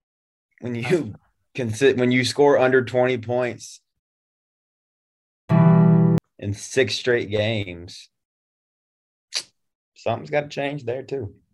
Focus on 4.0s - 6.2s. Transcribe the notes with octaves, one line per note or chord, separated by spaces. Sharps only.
B2 E3 G3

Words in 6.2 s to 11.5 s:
in six straight games, something's got to change there too.